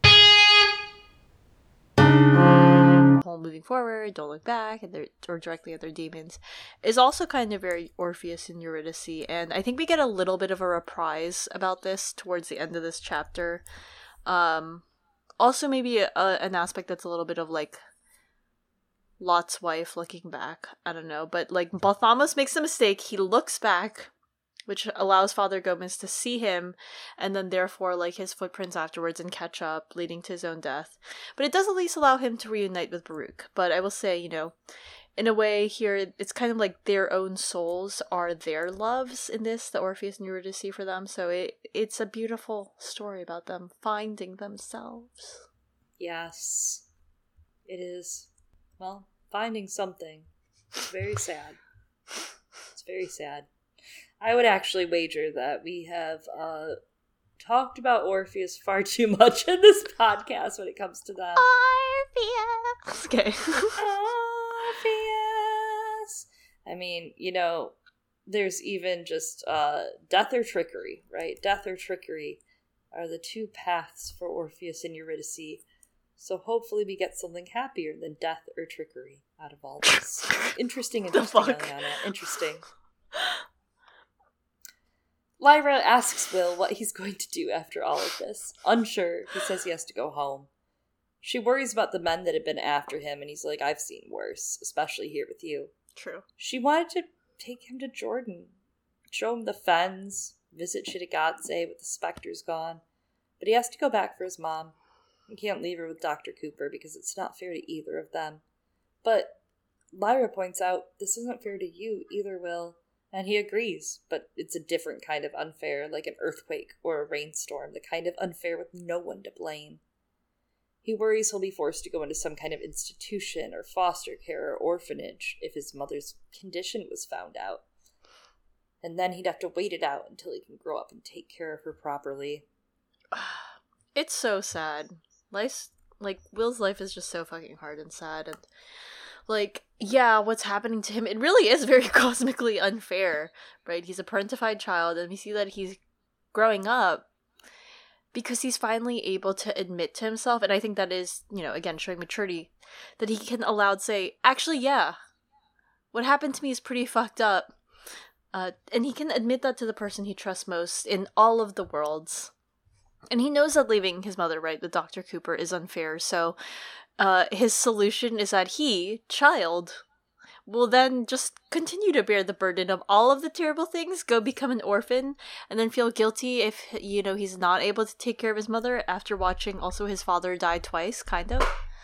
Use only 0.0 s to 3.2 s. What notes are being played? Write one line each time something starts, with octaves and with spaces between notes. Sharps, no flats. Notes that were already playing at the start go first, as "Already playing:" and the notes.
G#4
C#3 D4 D#4
F3